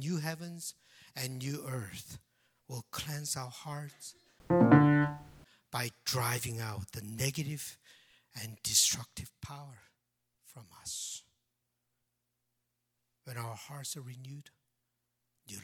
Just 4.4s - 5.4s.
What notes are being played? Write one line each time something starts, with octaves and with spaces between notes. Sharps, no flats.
F3
A#2
D3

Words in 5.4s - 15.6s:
by driving out the negative and destructive power from us. When our hearts are renewed, new